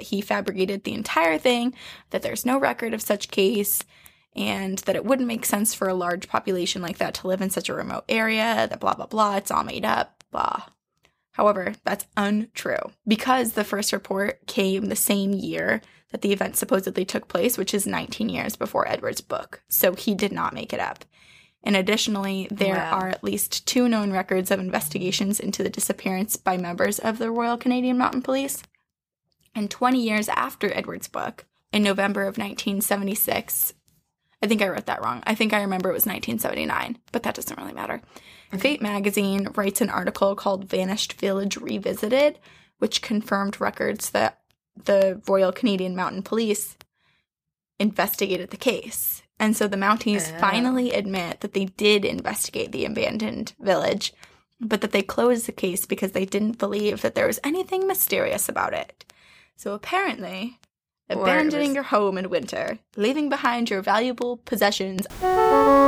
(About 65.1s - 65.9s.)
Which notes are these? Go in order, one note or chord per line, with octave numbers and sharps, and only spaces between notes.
F#4
A4
C#4
C#4